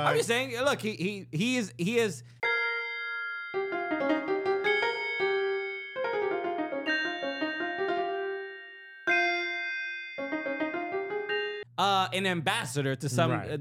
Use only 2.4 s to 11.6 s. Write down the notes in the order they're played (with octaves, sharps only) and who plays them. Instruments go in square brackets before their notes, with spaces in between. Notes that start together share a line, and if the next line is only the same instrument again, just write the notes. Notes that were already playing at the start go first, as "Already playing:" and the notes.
[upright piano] A#4 [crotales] F6 G#6 C7
[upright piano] G4
F4
D#4
C#4
D#4
G4
G4
[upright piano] G#4 [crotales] G#6 C#7 G7
[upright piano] A#4
G4
C5
A#4
G#4
G4
F4
F4
D#4
C#4
[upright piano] D#4 [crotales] G6 A#6 F7
[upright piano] F4
C#4
D#4
F4
G4
F4
G4
[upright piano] F4 [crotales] G6 C7 D#7
[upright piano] C#4
D#4
C#4
D#4
F4
G4
G#4
[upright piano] G#4 [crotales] G6 A#6 F7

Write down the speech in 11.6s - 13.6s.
uh, an ambassador to some Right.